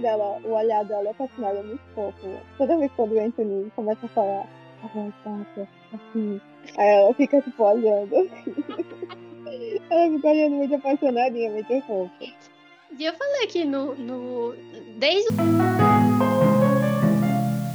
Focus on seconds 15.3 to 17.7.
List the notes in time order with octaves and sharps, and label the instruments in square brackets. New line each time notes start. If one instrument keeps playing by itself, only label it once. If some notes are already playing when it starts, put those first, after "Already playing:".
Already playing: [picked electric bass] A2 E3 G#3 B3
[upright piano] E4
F#4
[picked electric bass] A2 E3 G#3 B3 [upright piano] G#4
[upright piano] C5
[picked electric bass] C3 E3 G#3 C#4 [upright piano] C5
[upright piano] C#5
D5
[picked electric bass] C3 E3 G#3 C#4
[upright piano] F5